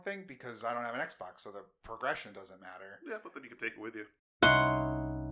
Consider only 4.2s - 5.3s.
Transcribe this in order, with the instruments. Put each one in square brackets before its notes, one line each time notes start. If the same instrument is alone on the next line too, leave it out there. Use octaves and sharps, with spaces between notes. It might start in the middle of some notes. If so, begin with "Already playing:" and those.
[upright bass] C2 [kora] C#4 D#4 E4 [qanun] F#5 C6